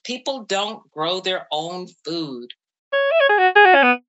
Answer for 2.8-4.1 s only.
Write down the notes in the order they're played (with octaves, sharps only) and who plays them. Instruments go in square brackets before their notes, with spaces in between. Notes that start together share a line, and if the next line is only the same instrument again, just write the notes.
[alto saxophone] C#5
E5
C#5
G#4
F#4
G#4
F#4
C#4
B3